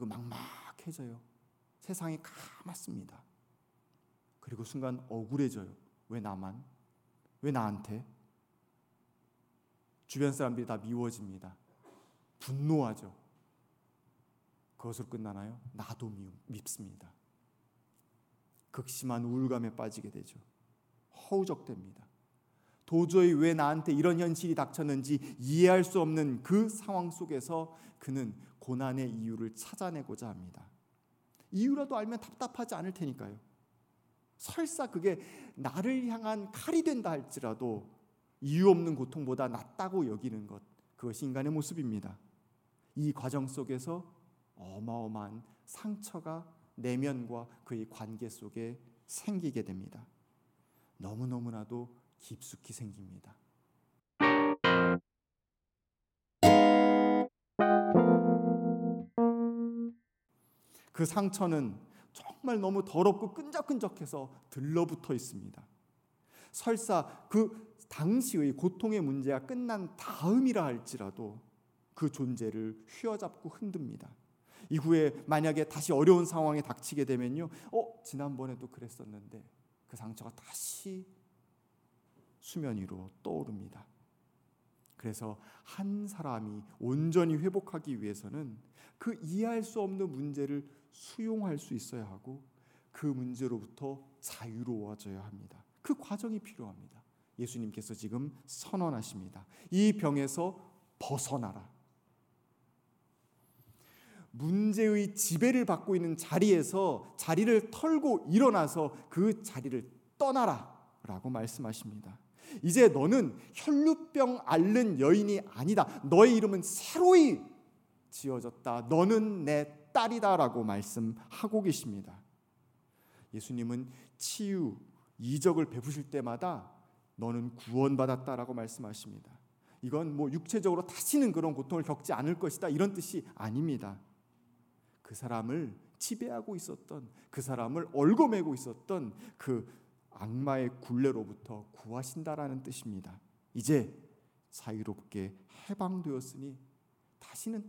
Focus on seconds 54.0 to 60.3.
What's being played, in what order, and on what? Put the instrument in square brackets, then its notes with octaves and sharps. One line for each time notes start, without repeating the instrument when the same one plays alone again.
[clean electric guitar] D4 G4 A#4 C#5
F2 A#4 C5 D#5 B5 C6
[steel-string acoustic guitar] G#3 B3 D#4 F5
[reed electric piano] G#3 F4 D#5 F#5 G5
F3 A3 B3 A#4 F5
A#3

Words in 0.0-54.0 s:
막막해져요. 세상이 까맣습니다. 그리고 순간 억울해져요. 왜 나만? 왜 나한테? 주변 사람들이 다 미워집니다. 분노하죠. 그것으로 끝나나요? 나도 밉습니다. 극심한 우울감에 빠지게 되죠. 허우적됩니다. 도저히 왜 나한테 이런 현실이 닥쳤는지 이해할 수 없는 그 상황 속에서 그는 고난의 이유를 찾아내고자 합니다. 이유라도 알면 답답하지 않을 테니까요. 설사 그게 나를 향한 칼이 된다 할지라도 이유 없는 고통보다 낫다고 여기는 것 그것이 인간의 모습입니다. 이 과정 속에서 어마어마한 상처가 내면과 그의 관계 속에 생기게 됩니다. 너무너무나도 깊숙이 생깁니다.